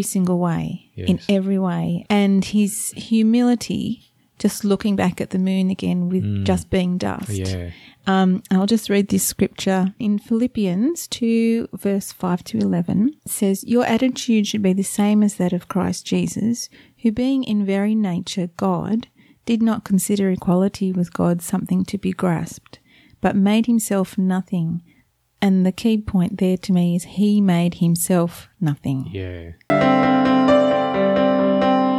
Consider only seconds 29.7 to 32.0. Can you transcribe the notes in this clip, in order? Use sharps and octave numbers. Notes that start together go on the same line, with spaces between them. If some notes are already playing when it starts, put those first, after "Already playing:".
Already playing: D3 G3 E5 F5
C4
C4
C4
C4 D5
C4
G3
C4
G3
C4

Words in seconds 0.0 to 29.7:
single way. In every way. And his humility, just looking back at the moon again with just being dust. Mm. yeah. Um, I'll just read this scripture in Philippians 2, verse 5 to 11. Says, Your attitude should be the same as that of Christ Jesus, who, being in very nature God, did not consider equality with God something to be grasped, but made himself nothing. And the key point there to me is he made himself nothing Yeah.